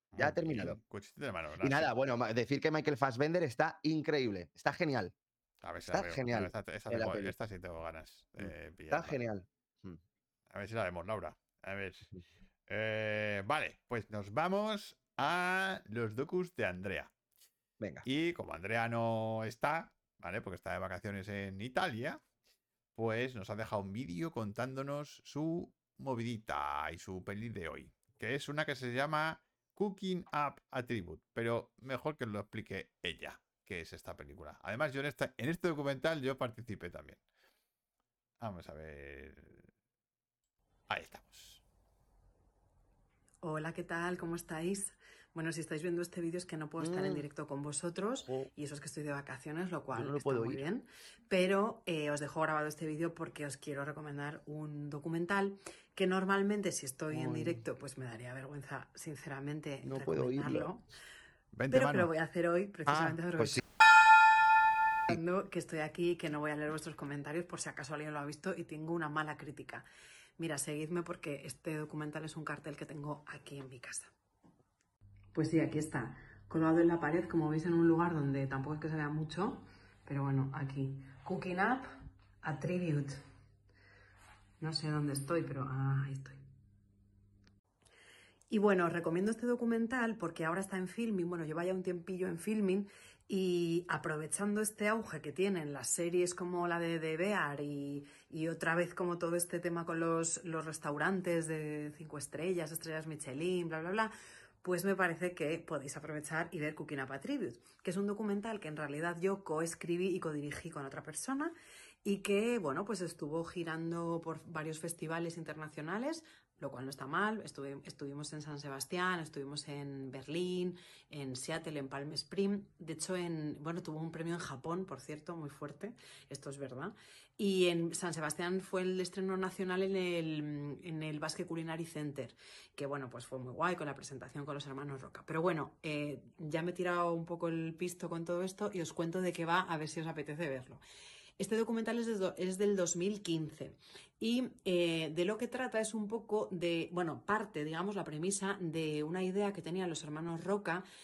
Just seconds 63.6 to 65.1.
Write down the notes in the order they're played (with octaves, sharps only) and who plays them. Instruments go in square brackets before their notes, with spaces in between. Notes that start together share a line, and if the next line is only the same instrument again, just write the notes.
[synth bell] A5 F6 A6 D#7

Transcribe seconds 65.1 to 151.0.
aprovechando que estoy aquí y que no voy a leer vuestros comentarios por si acaso alguien lo ha visto y tengo una mala crítica. Mira, seguidme porque este documental es un cartel que tengo aquí en mi casa. Pues sí, aquí está, colgado en la pared, como veis en un lugar donde tampoco es que se vea mucho, pero bueno, aquí. Cooking Up Attribute. No sé dónde estoy, pero ah, ahí estoy. Y bueno, os recomiendo este documental porque ahora está en filming, bueno, lleva ya un tiempillo en filming y aprovechando este auge que tienen las series como la de The Bear y, y otra vez como todo este tema con los, los restaurantes de cinco estrellas, estrellas Michelin, bla, bla, bla, pues me parece que podéis aprovechar y ver Cooking Up Attribute, que es un documental que en realidad yo coescribí y codirigí con otra persona y que, bueno, pues estuvo girando por varios festivales internacionales, lo cual no está mal. Estuve- estuvimos en San Sebastián, estuvimos en Berlín, en Seattle, en Palm Spring. De hecho, en, bueno, tuvo un premio en Japón, por cierto, muy fuerte, esto es verdad. Y en San Sebastián fue el estreno nacional en el, en el Basque Culinary Center, que bueno, pues fue muy guay con la presentación con los hermanos Roca. Pero bueno, eh, ya me he tirado un poco el pisto con todo esto y os cuento de qué va, a ver si os apetece verlo. Este documental es, de- es del 2015 y eh, de lo que trata es un poco de, bueno, parte, digamos, la premisa de una idea que tenían los hermanos Roca,